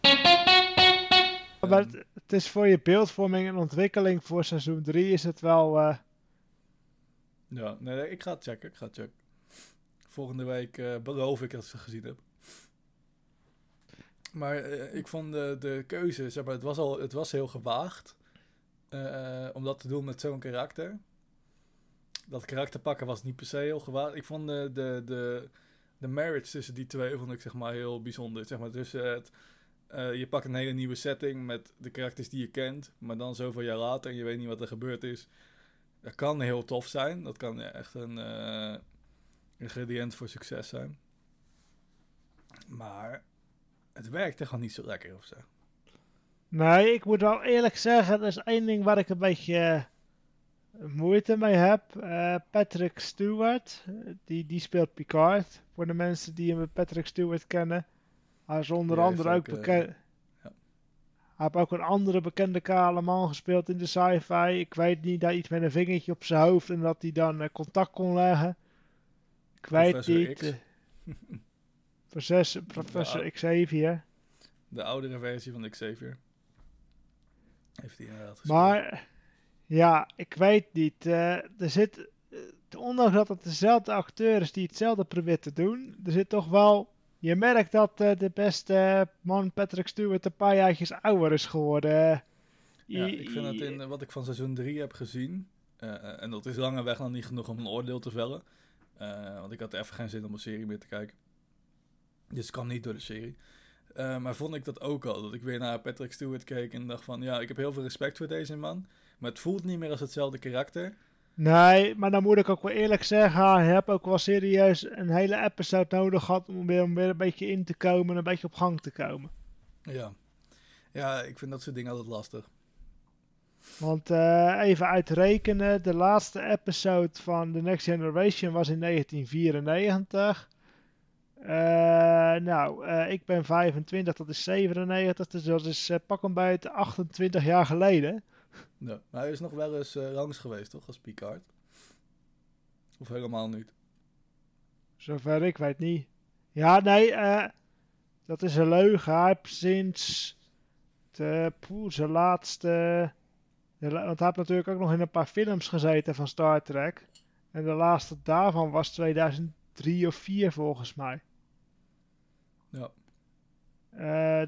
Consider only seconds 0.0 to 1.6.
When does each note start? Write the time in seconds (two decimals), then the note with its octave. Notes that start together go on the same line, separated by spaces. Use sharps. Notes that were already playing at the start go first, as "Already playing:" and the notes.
0.05 C#4
0.25 F4
0.47 F#4
0.79 F#4
1.12 F#4